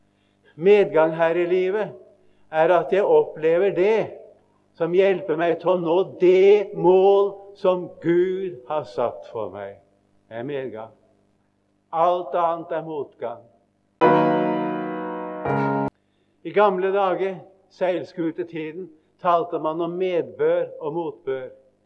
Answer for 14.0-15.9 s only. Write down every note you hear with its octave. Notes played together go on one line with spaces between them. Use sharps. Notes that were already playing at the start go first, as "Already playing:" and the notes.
D#3 F#3 A#3 B4 B5
C#3 G#3 A#4 A#5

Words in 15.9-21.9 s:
I gamle dager, seilskutetiden, talte man om medbør og motbør.